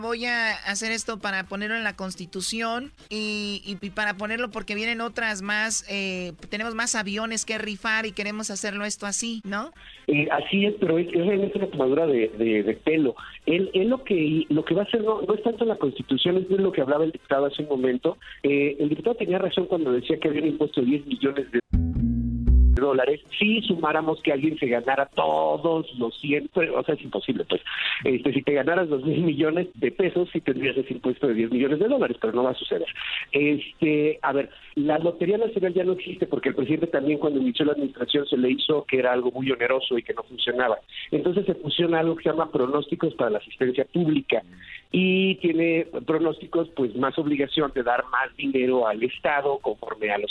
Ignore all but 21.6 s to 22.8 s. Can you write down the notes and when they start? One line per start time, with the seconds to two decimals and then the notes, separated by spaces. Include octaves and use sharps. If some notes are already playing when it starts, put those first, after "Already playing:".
21.73 E2 B3
21.95 B1 A#3
22.47 B1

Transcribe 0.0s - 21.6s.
voy a hacer esto para ponerlo en la Constitución y, y- para ponerlo porque vienen otras más, eh, tenemos más aviones que rifar y queremos hacerlo esto así, ¿no? Eh, así es, pero es, es una tomadura de, de- pelo. Él, él lo que lo que va a hacer no, no es tanto la Constitución, es lo que hablaba el diputado hace un momento. Eh, el diputado tenía razón cuando decía que había un impuesto de 10 millones de